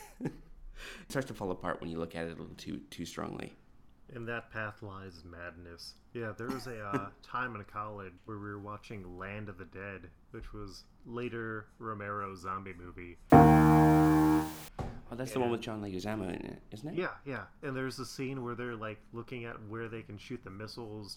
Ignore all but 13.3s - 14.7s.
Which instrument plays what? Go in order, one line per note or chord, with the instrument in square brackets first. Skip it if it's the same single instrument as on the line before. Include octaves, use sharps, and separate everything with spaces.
[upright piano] D#2 D#3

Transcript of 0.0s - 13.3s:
it starts to fall apart when you look at it a little too too strongly. In that path lies madness. Yeah, there was a uh, time in college where we were watching Land of the Dead, which was later Romero's zombie movie.